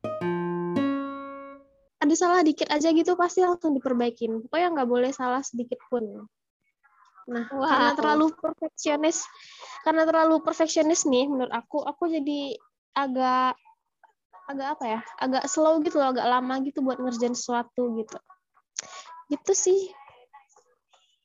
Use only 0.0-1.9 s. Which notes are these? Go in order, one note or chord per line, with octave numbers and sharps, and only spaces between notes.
D#5
F3
C#4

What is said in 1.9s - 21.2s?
ada salah dikit aja gitu pasti langsung diperbaikin. Pokoknya nggak boleh salah sedikit pun. Nah wow. karena terlalu perfeksionis karena terlalu perfeksionis nih menurut aku aku jadi agak agak apa ya agak slow gitu loh agak lama gitu buat ngerjain sesuatu gitu. Gitu sih.